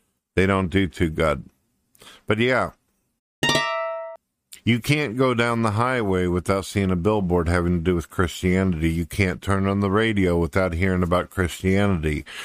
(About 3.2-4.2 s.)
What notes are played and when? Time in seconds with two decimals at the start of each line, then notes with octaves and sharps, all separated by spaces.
3.43 A#5
3.49 D6
3.55 E5